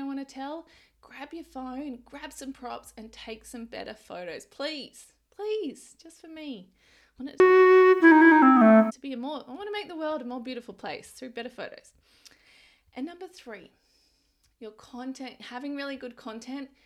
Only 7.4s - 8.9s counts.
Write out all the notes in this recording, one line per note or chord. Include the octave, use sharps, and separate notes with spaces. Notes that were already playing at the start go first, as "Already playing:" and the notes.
Already playing: F#4
E4
D#4
E4
D#4
C4
B3
A3